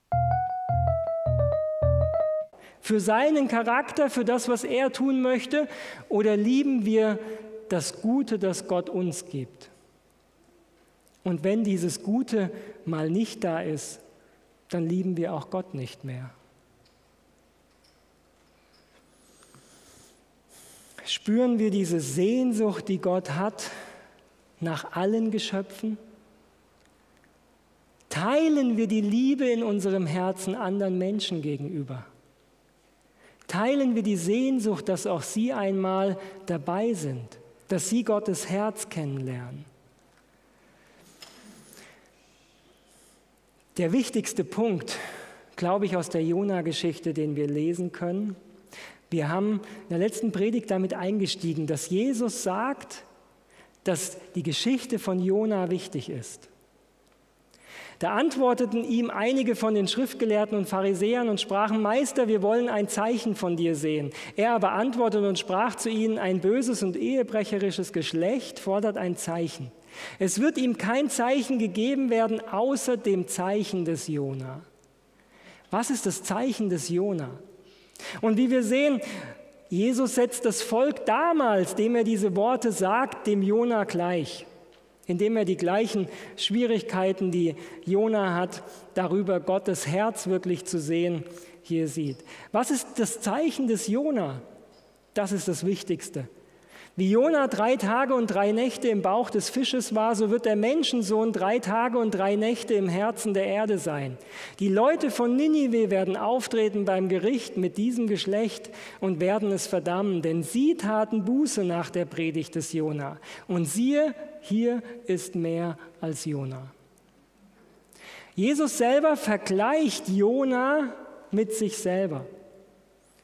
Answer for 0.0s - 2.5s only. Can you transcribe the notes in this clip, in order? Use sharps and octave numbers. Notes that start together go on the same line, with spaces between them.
E2 B2 F5
F#5
F#5
E2 B2 F5
E5
E5
E2 B2 D#5
D5
D#5
E2 B2 D5
D#5
E5
D#5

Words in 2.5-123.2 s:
für seinen Charakter, für das, was er tun möchte, oder lieben wir das Gute, das Gott uns gibt? Und wenn dieses Gute mal nicht da ist, dann lieben wir auch Gott nicht mehr. Spüren wir diese Sehnsucht, die Gott hat nach allen Geschöpfen? Teilen wir die Liebe in unserem Herzen anderen Menschen gegenüber? Teilen wir die Sehnsucht, dass auch sie einmal dabei sind, dass sie Gottes Herz kennenlernen? Der wichtigste Punkt, glaube ich, aus der Jona-Geschichte, den wir lesen können, wir haben in der letzten Predigt damit eingestiegen, dass Jesus sagt, dass die Geschichte von Jona wichtig ist. Da antworteten ihm einige von den Schriftgelehrten und Pharisäern und sprachen, Meister, wir wollen ein Zeichen von dir sehen. Er aber antwortete und sprach zu ihnen, ein böses und ehebrecherisches Geschlecht fordert ein Zeichen. Es wird ihm kein Zeichen gegeben werden, außer dem Zeichen des Jona. Was ist das Zeichen des Jona? Und wie wir sehen, Jesus setzt das Volk damals, dem er diese Worte sagt, dem Jona gleich, indem er die gleichen Schwierigkeiten, die Jona hat, darüber Gottes Herz wirklich zu sehen, hier sieht. Was ist das Zeichen des Jona? Das ist das Wichtigste. Wie Jona drei Tage und drei Nächte im Bauch des Fisches war, so wird der Menschensohn drei Tage und drei Nächte im Herzen der Erde sein. Die Leute von Ninive werden auftreten beim Gericht mit diesem Geschlecht und werden es verdammen, denn sie taten Buße nach der Predigt des Jona. Und siehe, hier ist mehr als Jona. Jesus selber vergleicht Jona mit sich selber